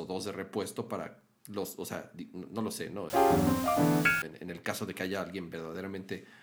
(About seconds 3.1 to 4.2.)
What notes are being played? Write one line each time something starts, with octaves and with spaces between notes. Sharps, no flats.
C#4 F4 G4 G#4 G5 A5
E2 G2 F#3
C4
D#5 F5 D6
D3 E3 A3 B3 D4
F6 F#6 G#6 C#7 D#7 E7